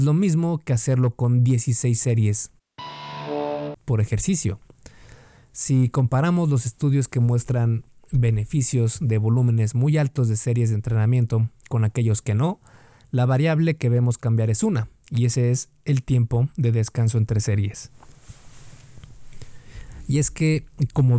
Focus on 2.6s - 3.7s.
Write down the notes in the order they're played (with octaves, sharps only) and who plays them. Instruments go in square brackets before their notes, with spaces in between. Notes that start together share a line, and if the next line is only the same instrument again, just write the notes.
[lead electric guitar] D2 B5
[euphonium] D3